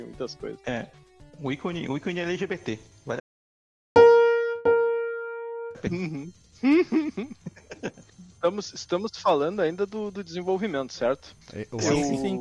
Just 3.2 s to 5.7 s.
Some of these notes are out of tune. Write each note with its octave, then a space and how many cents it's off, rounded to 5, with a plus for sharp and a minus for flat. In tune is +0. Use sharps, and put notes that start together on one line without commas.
A#4 +5
A#4 -5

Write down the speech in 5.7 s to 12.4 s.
a pena. Uhum. estamos, estamos falando ainda do, do desenvolvimento, certo? Eu, Eu- que sim,